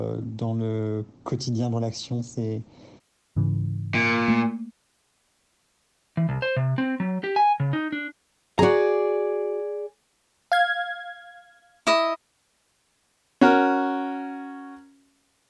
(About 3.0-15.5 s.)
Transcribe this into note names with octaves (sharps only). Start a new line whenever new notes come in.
G#2 C#3 E3
A#2
A3 A#3
E3
C2
C5
C3
C4
F#3
G4
G#5
C#3
D#4
D4
F#4 G#4 D5 A#5
F5 G#6
E4 D#5
C#4 F#4 A#4